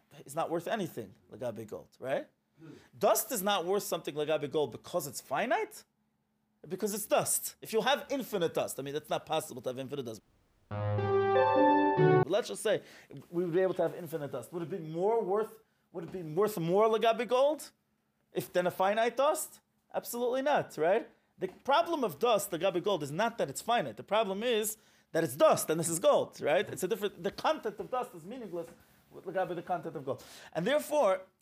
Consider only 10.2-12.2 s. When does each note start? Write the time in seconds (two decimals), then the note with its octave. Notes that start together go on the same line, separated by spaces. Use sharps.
10.71 G#2
10.98 G4
11.35 C5 C#5 A5
11.56 D4 G4
11.97 C3 D#3 F#4 A4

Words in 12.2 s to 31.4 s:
But let's just say we would be able to have infinite dust. Would it be more worth? Would it be worth more legabe gold, if than a finite dust? Absolutely not, right? The problem of dust, legabe gold, is not that it's finite. The problem is that it's dust and this is gold, right? It's a different. The content of dust is meaningless with legabe the content of gold, and therefore.